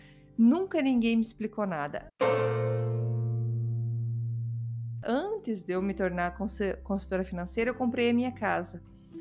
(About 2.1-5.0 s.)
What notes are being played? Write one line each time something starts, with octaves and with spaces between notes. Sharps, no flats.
A#2 A3 A4 A#4 C5 D5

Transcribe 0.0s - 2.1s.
Nunca ninguém me explicou nada.